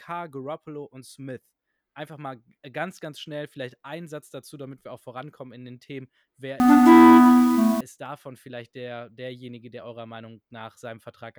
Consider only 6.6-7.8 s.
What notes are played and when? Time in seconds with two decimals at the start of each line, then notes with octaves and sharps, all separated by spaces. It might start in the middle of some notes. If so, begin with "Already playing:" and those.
Already playing: B3
6.68 D4
6.86 E4
7.56 A3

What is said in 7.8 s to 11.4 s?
ist davon vielleicht der, derjenige, der eurer Meinung nach seinem Vertrag